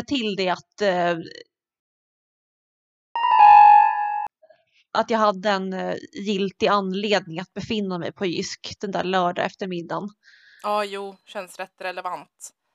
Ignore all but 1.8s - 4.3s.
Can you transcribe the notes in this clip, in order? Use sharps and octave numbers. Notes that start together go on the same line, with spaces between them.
A#5
B5
A5
G#5
A5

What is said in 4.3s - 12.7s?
att jag hade en eh, giltig anledning att befinna mig på Jysk den där lördag eftermiddagen. Ja, jo, känns rätt relevant.